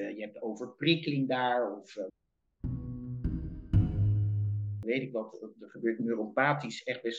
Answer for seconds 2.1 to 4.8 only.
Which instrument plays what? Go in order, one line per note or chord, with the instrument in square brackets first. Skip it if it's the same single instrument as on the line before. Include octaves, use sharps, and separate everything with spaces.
[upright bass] B2
D#4
G#2